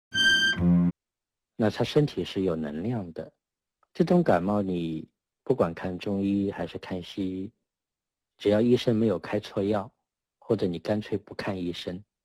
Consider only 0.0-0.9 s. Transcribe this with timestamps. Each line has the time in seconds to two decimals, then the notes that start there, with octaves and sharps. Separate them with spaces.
0.15 G6
0.59 F2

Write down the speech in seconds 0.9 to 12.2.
那他身体是有能量的。这种感冒，你不管看中医还是看西医，只要医生没有开错药，或者你干脆不看医生，